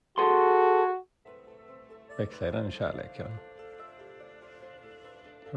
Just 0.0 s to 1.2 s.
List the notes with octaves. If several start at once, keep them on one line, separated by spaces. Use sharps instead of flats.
F#4 G#4 A4 C6